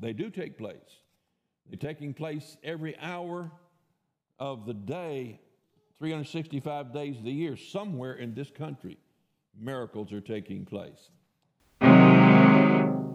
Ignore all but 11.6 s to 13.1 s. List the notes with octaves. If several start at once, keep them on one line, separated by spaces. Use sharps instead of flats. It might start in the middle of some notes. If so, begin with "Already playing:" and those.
C3 D#3 F#3 G#3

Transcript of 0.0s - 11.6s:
They do take place. They're taking place every hour of the day, 365 days of the year, somewhere in this country. Miracles are taking place.